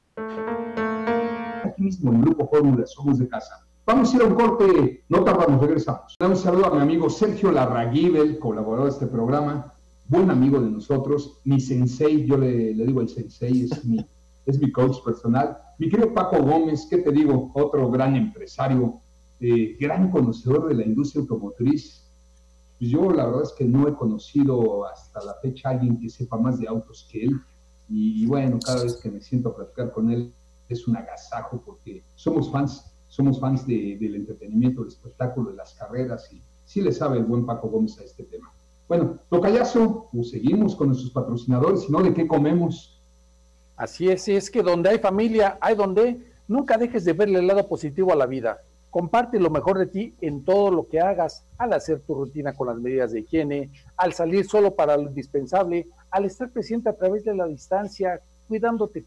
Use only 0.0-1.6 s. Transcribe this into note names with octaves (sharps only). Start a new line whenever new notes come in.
A3
A3
A#3
A3
A#3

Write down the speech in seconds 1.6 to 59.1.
aquí mismo en Grupo Fórmula Somos de Casa. Vamos a ir a un corte, no tardamos, regresamos. Un saludo a mi amigo Sergio Larraguibel, colaborador de este programa, buen amigo de nosotros, mi sensei, yo le, digo el sensei, es mi, es mi coach personal. Mi querido Paco Gómez, ¿qué te digo? Otro gran empresario, eh, gran conocedor de la industria automotriz. Pues yo la verdad es que no he conocido hasta la fecha a alguien que sepa más de autos que él. Y bueno, cada vez que me siento a platicar con él, es un agasajo porque somos fans, somos fans del entretenimiento, del espectáculo, de las carreras y sí le sabe el buen Paco Gómez a este tema. Bueno, tocayazo, pues seguimos con nuestros patrocinadores, y no de qué comemos. Así es, es que donde hay familia, hay donde, nunca dejes de verle el lado positivo a la vida. Comparte lo mejor de ti en todo lo que hagas, al hacer tu rutina con las medidas de higiene, al salir solo para lo indispensable, al estar presente a través de la distancia, cuidándote